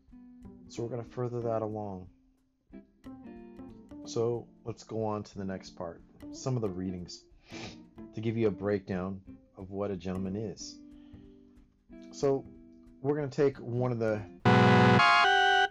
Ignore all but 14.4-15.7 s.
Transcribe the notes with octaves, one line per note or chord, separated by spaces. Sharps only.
G#2 B2 F#3
F5 G#5 C6 C#6 D#6
G4 F#5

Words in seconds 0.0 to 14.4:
So we're going to further that along. So let's go on to the next part. Some of the readings to give you a breakdown of what a gentleman is. So, we're going to take one of the,